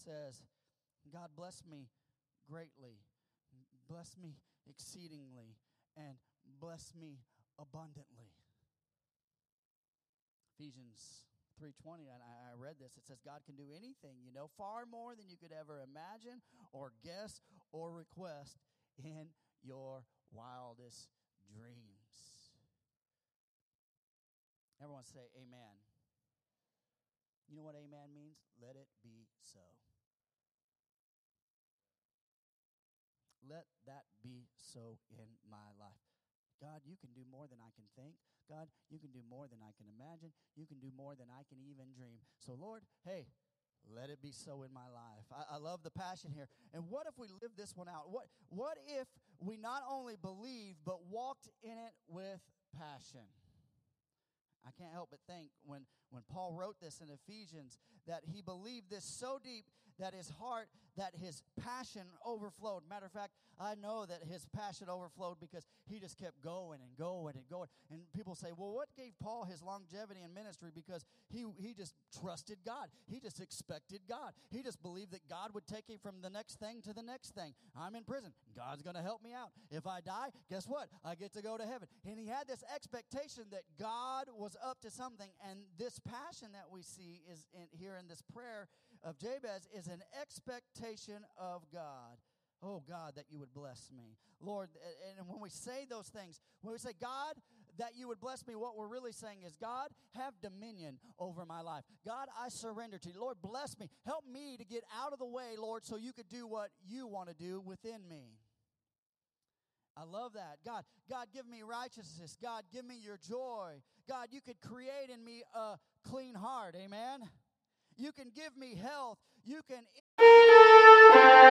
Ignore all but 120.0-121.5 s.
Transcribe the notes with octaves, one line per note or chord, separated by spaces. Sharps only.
A#4
A4
C4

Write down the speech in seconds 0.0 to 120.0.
says, God bless me greatly, bless me exceedingly, and bless me abundantly. Ephesians 3.20 and I, I read this it says god can do anything you know far more than you could ever imagine or guess or request in your wildest dreams. Everyone say amen. You know what amen means? Let it be so. Let that be so in my life God, you can do more than I can think. God, you can do more than I can imagine. You can do more than I can even dream. So, Lord, hey, let it be so in my life. I, I, love the passion here. And what if we live this one out? What, what if we not only believe, but walked in it with passion? I can't help but think when, when Paul wrote this in Ephesians that he believed this so deep that his heart, that his passion overflowed. Matter of fact, I know that his passion overflowed because he just kept going and going and going. And people say, well, what gave Paul his longevity in ministry? Because he, he just trusted God. He just expected God. He just believed that God would take him from the next thing to the next thing. I'm in prison. God's going to help me out. If I die, guess what? I get to go to heaven. And he had this expectation that God was up to something. And this passion that we see is in, here in this prayer of Jabez is an expectation of God. Oh, God, that you would bless me. Lord, and when we say those things, when we say, God, that you would bless me, what we're really saying is, God, have dominion over my life. God, I surrender to you. Lord, bless me. Help me to get out of the way, Lord, so you could do what you want to do within me. I love that. God, God, give me righteousness. God, give me your joy. God, you could create in me a clean heart. Amen. You can give me health. You can